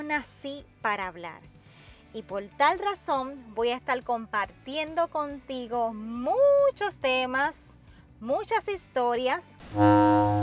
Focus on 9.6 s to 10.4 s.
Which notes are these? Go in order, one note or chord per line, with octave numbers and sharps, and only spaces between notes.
G#2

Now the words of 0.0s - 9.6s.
nací para hablar. Y por tal razón voy a estar compartiendo contigo muchos temas, muchas historias